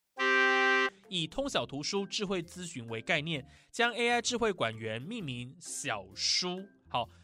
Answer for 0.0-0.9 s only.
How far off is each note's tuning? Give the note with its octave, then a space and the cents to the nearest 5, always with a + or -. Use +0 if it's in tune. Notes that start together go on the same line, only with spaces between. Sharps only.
C4 +0 G4 +0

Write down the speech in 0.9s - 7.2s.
以通晓图书智慧咨询为概念，将 AI 智慧馆员命名小书，好，